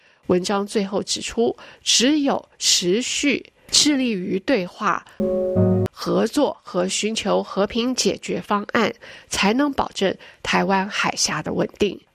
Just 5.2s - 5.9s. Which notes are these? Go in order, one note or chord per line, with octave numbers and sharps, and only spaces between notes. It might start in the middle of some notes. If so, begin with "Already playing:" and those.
Already playing: G#3 F#4 C#5
G#2 F#3 A#3 F#4 D#5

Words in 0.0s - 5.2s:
文章最后指出，只有持续致力于对话、